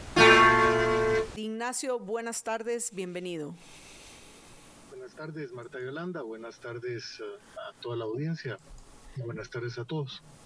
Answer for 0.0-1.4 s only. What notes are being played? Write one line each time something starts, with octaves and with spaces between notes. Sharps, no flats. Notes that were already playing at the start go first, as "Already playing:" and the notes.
A#2 A3 F4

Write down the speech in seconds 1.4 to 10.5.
Ignacio, buenas tardes, bienvenido. Buenas tardes, Marta Yolanda. Buenas tardes uh, a toda la audiencia. buenas tardes a todos.